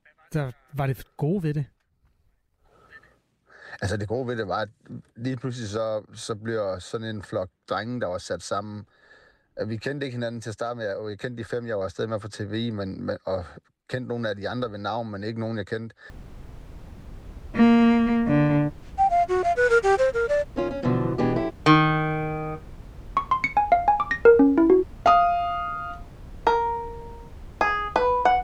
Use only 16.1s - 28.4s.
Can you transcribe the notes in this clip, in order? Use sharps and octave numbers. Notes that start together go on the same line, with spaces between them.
A#3
D3
G5
F5
F#4
F5
B4
A#4
G4
C5
A#4
D5
D#3 C#4 F4
C#4
G2 B2 D3 E3 F3
B2 E3 G#3 D4 G4
F#2 E4 G4 A4
D#3
C#6
C6
C#7
G#5
F5
G#5
D6
A#6
A#4
C#4
E4
F#4
F5 D#6
A#4
G#4
B4
F#5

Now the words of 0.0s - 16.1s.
der var det gode ved det? Altså det gode ved det var, at lige pludselig så, så bliver sådan en flok drenge, der var sat sammen. Vi kendte ikke hinanden til at starte med, og jeg kendte de fem, jeg var afsted med fra TVI, men, men, og kendt nogle af de andre ved navn, men ikke nogen, jeg kendte.